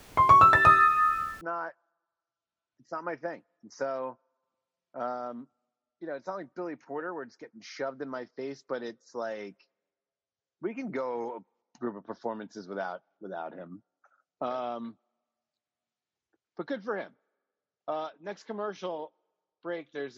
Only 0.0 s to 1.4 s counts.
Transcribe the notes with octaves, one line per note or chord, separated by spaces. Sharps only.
C6
C#6
E6
A6
D#6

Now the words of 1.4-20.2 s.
not it's not my thing. And so, um, you know, it's not like Billy Porter where it's getting shoved in my face, but it's like we can go a group of performances without without him. Um, but good for him. Uh, next commercial break. There's